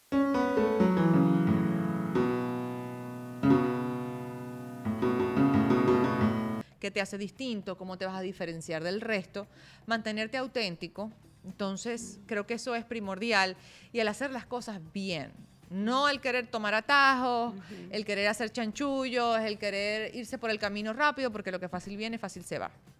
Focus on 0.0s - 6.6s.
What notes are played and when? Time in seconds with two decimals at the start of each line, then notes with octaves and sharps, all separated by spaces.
0.12 C#4
0.34 B3
0.57 A3
0.80 F#3
0.97 E3
1.13 C#3
1.47 A2
2.15 B2
3.43 C#3
3.50 B2
4.85 A2
5.02 B2
5.20 B2
5.37 C#3
5.54 A2
5.70 B2
5.88 B2
6.04 B2
6.21 A2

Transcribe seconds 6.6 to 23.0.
¿Qué te hace distinto? ¿Cómo te vas a diferenciar del resto? Mantenerte auténtico. Entonces, creo que eso es primordial. Y al hacer las cosas bien, no el querer tomar atajos, el querer hacer chanchullos, el querer irse por el camino rápido, porque lo que fácil viene, fácil se va.